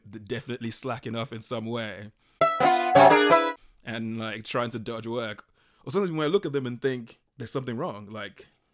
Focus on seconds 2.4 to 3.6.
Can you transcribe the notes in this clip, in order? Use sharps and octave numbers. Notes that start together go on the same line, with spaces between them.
E5
B3 C4 F4
F#2 C3 C#5
D4 G#4 A#4
E4 B4 E5